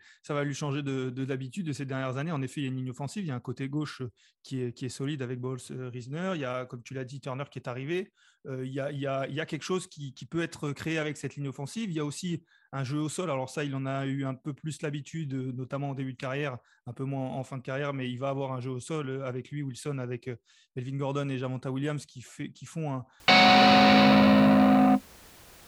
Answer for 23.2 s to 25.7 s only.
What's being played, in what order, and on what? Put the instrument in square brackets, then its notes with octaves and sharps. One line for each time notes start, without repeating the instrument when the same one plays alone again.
[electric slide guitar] G#3 C4 C#5 F#5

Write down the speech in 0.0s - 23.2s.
ça va lui changer de, de d'habitude de ces dernières années. En effet, il y a une ligne offensive, il y a un côté gauche euh, qui est, qui est solide avec Bowles euh, Risner, il y a, comme tu l'as dit, Turner qui est arrivé. Euh, il, y a, il, y a, il y a quelque chose qui, qui peut être créé avec cette ligne offensive. Il y a aussi un jeu au sol. Alors ça, il en a eu un peu plus l'habitude, euh, notamment en début de carrière, un peu moins en fin de carrière, mais il va avoir un jeu au sol euh, avec lui, Wilson, avec euh, Melvin Gordon et Javonta Williams qui, fait, font